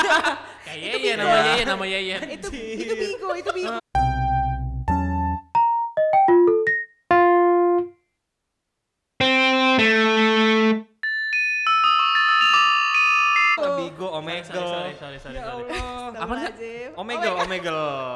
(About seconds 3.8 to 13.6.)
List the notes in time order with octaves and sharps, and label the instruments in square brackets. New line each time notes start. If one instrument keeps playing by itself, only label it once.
[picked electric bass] B1 C3 [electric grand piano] G5
[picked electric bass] E2 F#3 C#4 [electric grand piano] A5
[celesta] A#5
D#5
G5
F4
A4
A#6
[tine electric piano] F4
[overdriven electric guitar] C4
A3
[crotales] A6
D#7
E6
D#6
C#6
A6
E6
F7
D6
D#7
C7